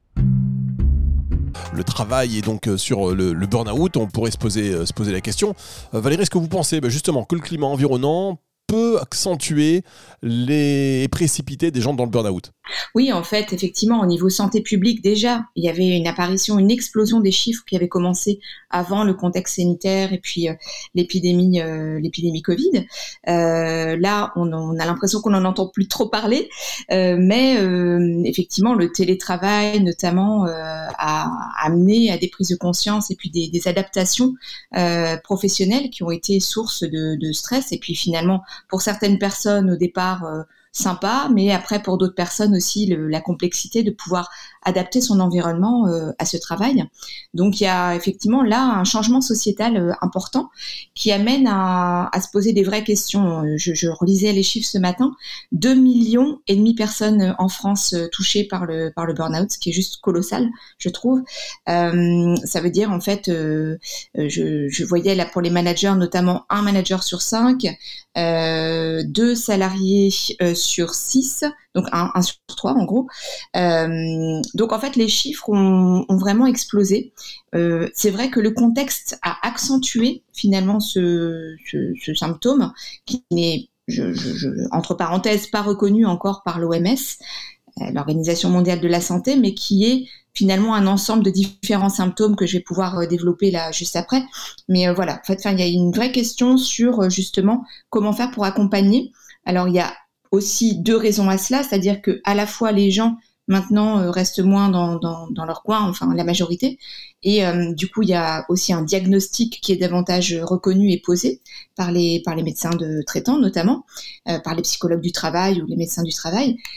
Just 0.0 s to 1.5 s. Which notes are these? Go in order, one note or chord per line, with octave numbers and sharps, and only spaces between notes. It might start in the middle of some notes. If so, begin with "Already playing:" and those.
C3 G3
F1 C#2
E2 C#3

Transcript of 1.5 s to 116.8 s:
le travail et donc euh, sur le, burn-out? On pourrait se poser, se poser la question. Valérie, est-ce que vous pensez ben, justement que le climat environnant peut accentuer les précipités des gens dans le burn-out Oui, en fait, effectivement, au niveau santé publique, déjà, il y avait une apparition, une explosion des chiffres qui avait commencé avant le contexte sanitaire et puis euh, l'épidémie, euh, l'épidémie Covid. Euh, là, on, a l'impression qu'on n'en entend plus trop parler, mais effectivement, le télétravail, notamment, a amené à des prises de conscience et puis des, des adaptations professionnelles qui ont été source de, de stress et puis finalement pour certaines personnes au départ euh, sympa, mais après pour d'autres personnes aussi la complexité de pouvoir adapter son environnement euh, à ce travail. Donc il y a effectivement là un changement sociétal euh, important qui amène à, se poser des vraies questions. Je, relisais les chiffres ce matin, 2 millions et demi personnes en France euh, touchées par le par le burn-out, ce qui est juste colossal, je trouve. ça veut dire en fait, je, je, voyais là pour les managers notamment un manager sur cinq, deux salariés sur 6, donc 1, sur 3 en gros. Euh, donc en fait, les chiffres ont, vraiment explosé. Euh, c'est vrai que le contexte a accentué finalement ce, symptôme qui n'est, entre parenthèses, pas reconnu encore par l'OMS. l'Organisation mondiale de la santé, mais qui est finalement un ensemble de différents symptômes que je vais pouvoir euh, développer là juste après. Mais euh, voilà, en fait, il y a une vraie question sur euh, justement comment faire pour accompagner. Alors il y a aussi deux raisons à cela, c'est-à-dire que à la fois les gens maintenant restent moins dans, dans, dans, leur coin, enfin la majorité, et du coup il y a aussi un diagnostic qui est davantage reconnu et posé par les par les médecins de traitants notamment, par les psychologues du travail ou les médecins du travail,